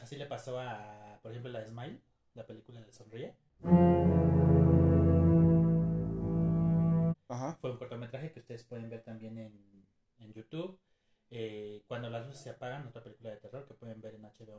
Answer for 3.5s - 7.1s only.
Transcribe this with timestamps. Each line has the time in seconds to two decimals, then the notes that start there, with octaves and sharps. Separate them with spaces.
3.65 F1 F2 C#3 F3
4.06 E3
5.34 A1 G2
6.18 E3